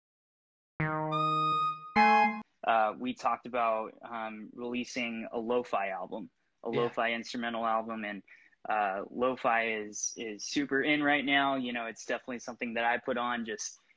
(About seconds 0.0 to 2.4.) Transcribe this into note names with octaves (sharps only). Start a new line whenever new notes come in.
D#3
D#6
A3 G#5 C6